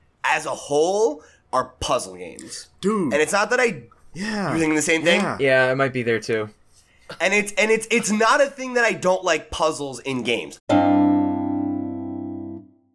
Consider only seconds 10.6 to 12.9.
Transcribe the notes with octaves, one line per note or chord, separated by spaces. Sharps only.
G2 C4 D4 E4 D#5 F5